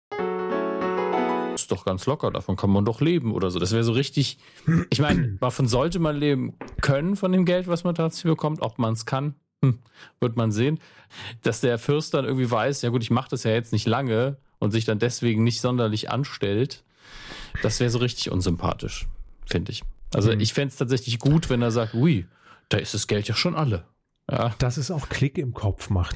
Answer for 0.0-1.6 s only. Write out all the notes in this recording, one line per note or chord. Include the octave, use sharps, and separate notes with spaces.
G#4
F#3 F#4 A4
F#4
A3 C#4 E4
F#3 F#4 A4
G#4 B4
B3 E4 F#5 A5
G#5 B5